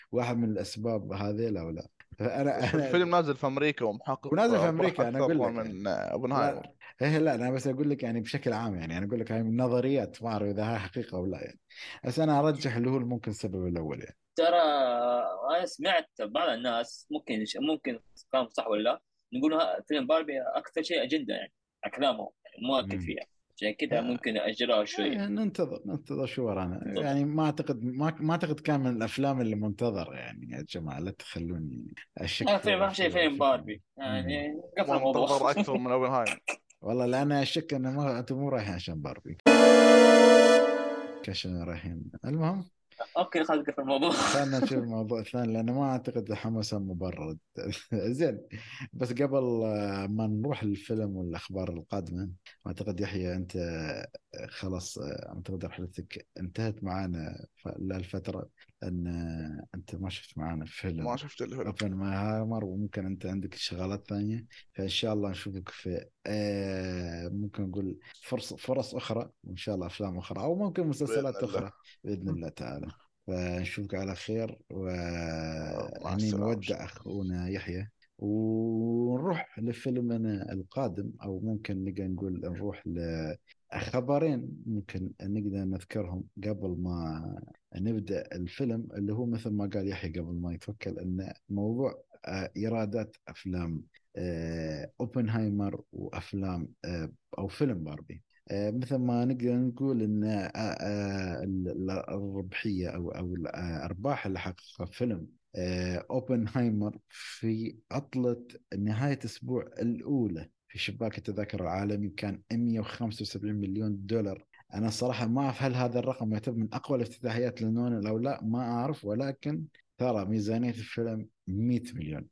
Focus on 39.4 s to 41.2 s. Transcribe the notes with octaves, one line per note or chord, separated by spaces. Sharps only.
A#3 C#4 D4 B4 D5 E5 D#7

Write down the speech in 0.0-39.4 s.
واحد من الأسباب هذه أو لا. فأنا أنا الفيلم نازل في أمريكا ومحقق ونازل في أمريكا أنا أقول لك. من أوبنهايمر. لا. إيه لا أنا بس أقول لك يعني بشكل عام يعني أنا أقول لك هاي من نظريات ما أعرف إذا هاي حقيقة أو لا يعني. بس أنا أرجح اللي هو ممكن السبب الأول يعني. ترى أنا سمعت بعض الناس ممكن ممكن كلام صح ولا لا يقولوا فيلم باربي أكثر شيء أجندة يعني على كلامهم يعني مؤكد مم. فيها. عشان كذا آه. ممكن أجلوها شوية إيه، ننتظر ننتظر شو ورانا. بالضبط. يعني ما أعتقد ما, ما أعتقد كان من الأفلام اللي منتظرة يعني يا جماعة لا تخلوني أشك في فيلم أهم شيء في- فيلم في- باربي. يعني قفل الموضوع. منتظر أكثر من اوبنهايمر والله لا أنا أشك إنه ما أنتم مو رايحين عشان باربي